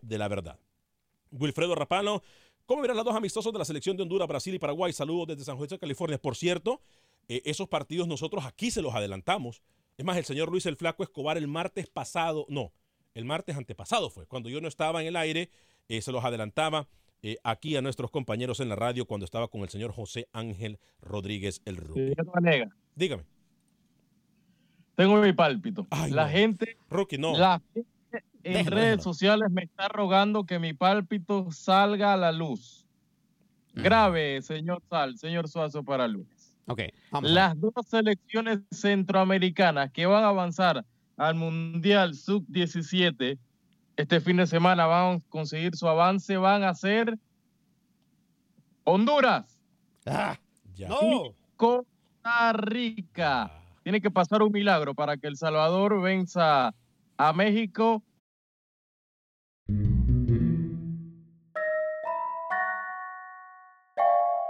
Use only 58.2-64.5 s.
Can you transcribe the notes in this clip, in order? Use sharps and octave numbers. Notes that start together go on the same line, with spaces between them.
G#2
B1
B2
A#2
E3
D#5 E6 A#6
E5 A#5 B5
F#5 C#6 F#6 A6 A#6
D5 E5 F5 G5 G#5 C#6